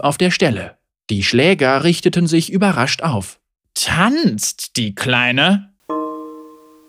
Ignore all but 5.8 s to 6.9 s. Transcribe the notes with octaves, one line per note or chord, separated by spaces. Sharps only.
D#4 A#4 D#5 C6 D6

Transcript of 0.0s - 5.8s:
auf der Stelle. Die Schläger richteten sich überrascht auf. Tanzt, die Kleine,